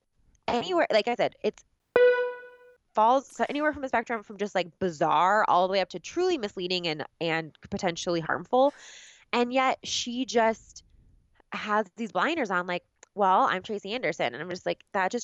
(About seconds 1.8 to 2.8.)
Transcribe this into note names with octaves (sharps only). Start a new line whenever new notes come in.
B4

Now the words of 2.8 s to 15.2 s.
falls anywhere from a spectrum from just like bizarre all the way up to truly misleading and and potentially harmful and yet she just has these blinders on like well i'm tracy anderson and i'm just like that just